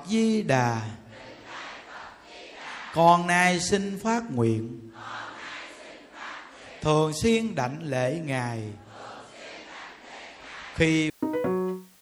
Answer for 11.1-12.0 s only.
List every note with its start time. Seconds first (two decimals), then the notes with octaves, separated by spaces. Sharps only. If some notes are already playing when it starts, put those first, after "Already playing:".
11.22 D#4
11.33 B4
11.44 F#3